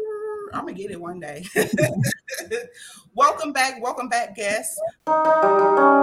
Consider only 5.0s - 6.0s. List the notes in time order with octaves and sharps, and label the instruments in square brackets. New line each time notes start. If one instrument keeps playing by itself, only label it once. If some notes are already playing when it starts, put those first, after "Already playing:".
[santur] D#4
D#4
G3
G3
C#4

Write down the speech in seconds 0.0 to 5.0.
I'm gonna get it one day. welcome back, welcome back, guests.